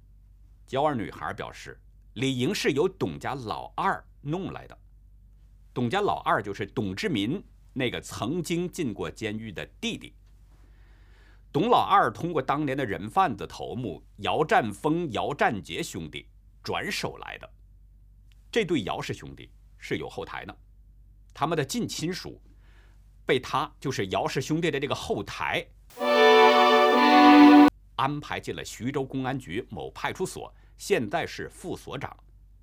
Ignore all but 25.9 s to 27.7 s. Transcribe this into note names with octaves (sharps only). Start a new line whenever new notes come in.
B3 F#4 A4 D5
B3 D4 F#4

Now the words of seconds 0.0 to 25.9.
娇儿女孩表示，李莹是由董家老二弄来的。董家老二就是董志民那个曾经进过监狱的弟弟。董老二通过当年的人贩子头目姚占峰、姚占杰兄弟转手来的。这对姚氏兄弟是有后台的，他们的近亲属被他就是姚氏兄弟的这个后台